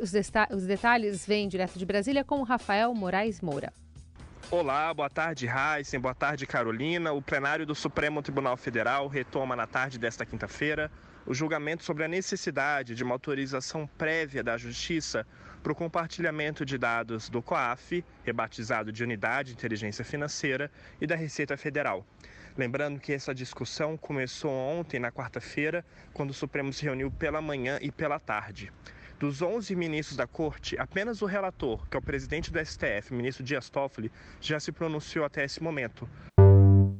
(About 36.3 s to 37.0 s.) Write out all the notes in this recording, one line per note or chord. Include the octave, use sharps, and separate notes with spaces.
G2